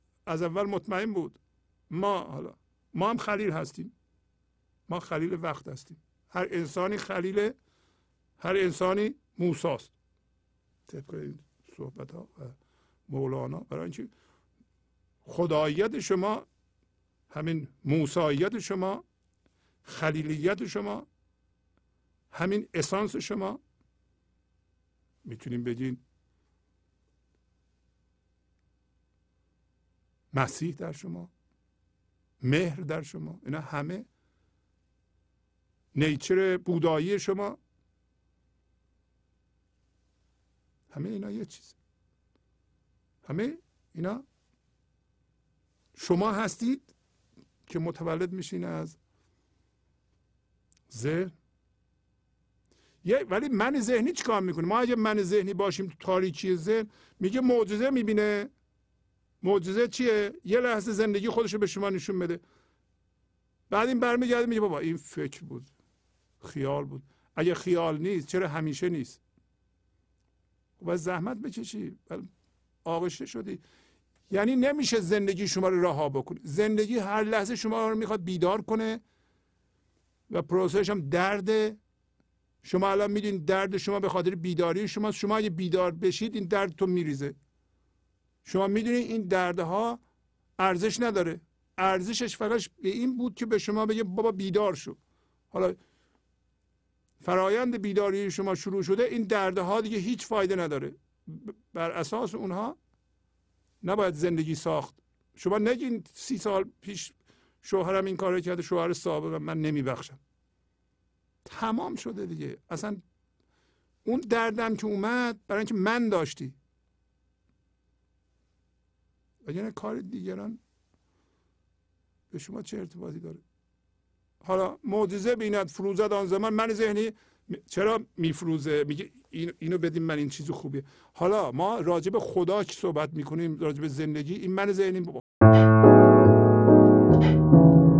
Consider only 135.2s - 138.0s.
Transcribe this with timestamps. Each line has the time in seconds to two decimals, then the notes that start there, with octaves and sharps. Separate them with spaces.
135.41 A2
135.83 F#3 B3 D#4 G#4
136.25 A2
136.67 F#3 B3 D#4 G#4
137.09 D#2
137.51 C#3 E3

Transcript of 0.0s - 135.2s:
از اول مطمئن بود. ما حالا ما هم خلیل هستیم. ما خلیل وقت هستیم. هر انسانی خلیل هر انسانی موساست. طبق این صحبت ها و مولانا برای اینکه خداییت شما همین موساییت شما خلیلیت شما همین اسانس شما می‌تونیم بگین مسیح در شما مهر در شما اینا همه نیچر بودایی شما. همه اینا یه چیز همه اینا شما هستید که متولد میشین از ذهن. ولی من ذهنی چیکار می‌کنه؟ ما اگه من ذهنی باشیم تو تاریکی ذهن میگه معجزه می‌بینه. معجزه چیه؟ یه لحظه زندگی خودش به شما نشون بده. بعد این برمیگرده میگه بابا این فکر بود. خیال بود. اگه خیال نیست چرا همیشه نیست؟ و زحمت بکشی. آغشته شدی. یعنی نمیشه زندگی شما رو رها بکنی. زندگی هر لحظه شما رو می‌خواد بیدار کنه و پروسش هم درد شما الان میدین درد شما به خاطر بیداری شما شما اگه بیدار بشید این درد تو میریزه. شما می‌دونید این دردها ارزش نداره. ارزشش فقط به این بود که به شما بگه بابا بیدار شو. حالا فرایند بیداری شما شروع شده این دردها دیگه هیچ فایده نداره. بر اساس اونها نباید زندگی ساخت. شما نگین سی سال پیش شوهرم این کار کرده شوهر سابق من نمیبخشم. تمام شده دیگه. اصلا اون دردم که اومد برای اینکه من داشتی. یعنی کار دیگران به شما چه ارتباطی داره؟ حالا معجزه بیند فروزد آن زمان. من ذهنی چرا میفروزه؟ میگه اینو بدیم من این چیز خوبیه. حالا ما راجع به خدا که صحبت می‌کنیم؟ راجع به زندگی؟ این من ذهنی با